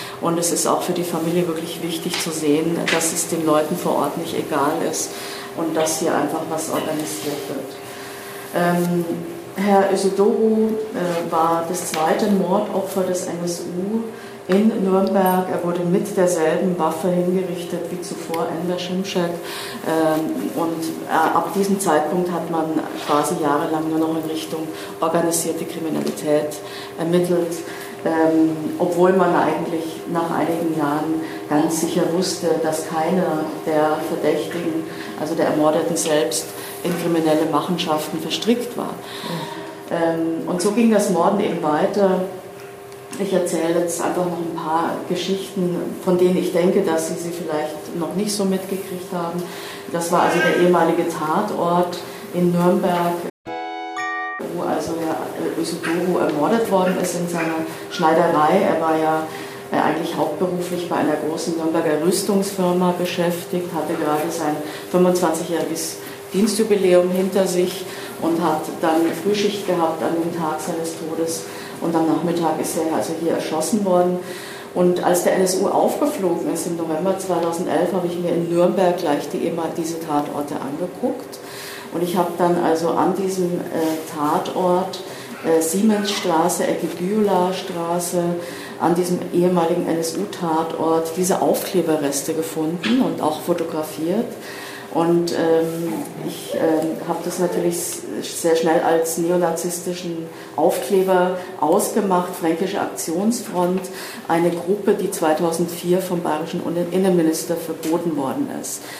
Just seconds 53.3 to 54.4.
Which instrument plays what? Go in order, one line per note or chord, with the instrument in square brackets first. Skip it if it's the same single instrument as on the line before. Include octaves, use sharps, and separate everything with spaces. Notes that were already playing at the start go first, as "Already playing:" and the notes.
[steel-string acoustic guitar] E4 G#4 B4 [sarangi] F#5
[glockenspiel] D6 A#6 D7